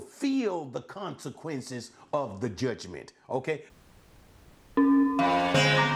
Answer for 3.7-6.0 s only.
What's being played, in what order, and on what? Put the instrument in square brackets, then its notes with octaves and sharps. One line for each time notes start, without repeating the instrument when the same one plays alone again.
[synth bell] C#4
[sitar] F2 [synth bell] F5
[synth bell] D3 [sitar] G#3 C4
[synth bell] A#5 D6 A#6